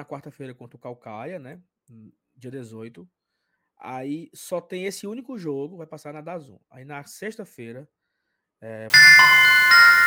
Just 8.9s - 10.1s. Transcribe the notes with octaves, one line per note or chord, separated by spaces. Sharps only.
F#6 A6 C7
C6
F#6
F6 A#6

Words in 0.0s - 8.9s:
quarta-feira contra o Calcaia, né? Dia 18. Aí só tem esse único jogo, vai passar na Dazum. Aí na sexta-feira é,